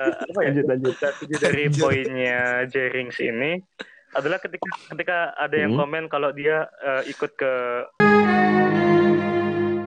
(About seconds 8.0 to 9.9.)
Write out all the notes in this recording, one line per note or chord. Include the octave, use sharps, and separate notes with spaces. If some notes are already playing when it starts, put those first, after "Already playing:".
Already playing: G#2 D#3 G#3 G#4
F#4
F4
F4